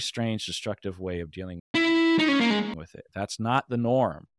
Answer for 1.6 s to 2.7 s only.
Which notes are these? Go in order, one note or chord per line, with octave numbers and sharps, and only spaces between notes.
E4
D#4
C#4
A#3
G#3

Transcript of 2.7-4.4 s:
with it. That's not the norm,